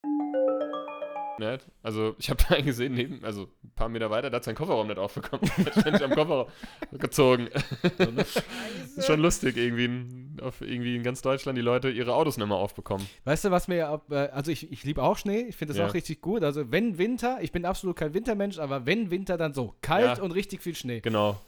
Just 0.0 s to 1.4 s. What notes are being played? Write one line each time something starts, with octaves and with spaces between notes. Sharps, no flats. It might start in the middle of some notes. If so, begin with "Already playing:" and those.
D4
F#5
C5
A#4
D5
D6
A5
D5
G#5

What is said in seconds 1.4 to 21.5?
Nicht? Also ich habe da einen gesehen, neben, also ein paar Meter weiter, der hat seinen Kofferraum nicht aufbekommen. Hat am Kofferraum gezogen. ist schon lustig, irgendwie in, auf, irgendwie in ganz Deutschland die Leute ihre Autos nicht mehr aufbekommen. Weißt du, was mir, äh, also ich, ich liebe auch Schnee, ich finde das Ja. auch richtig gut. Also wenn Winter, ich bin absolut kein Wintermensch, aber wenn Winter, dann so kalt Ja. und richtig viel Schnee. Genau.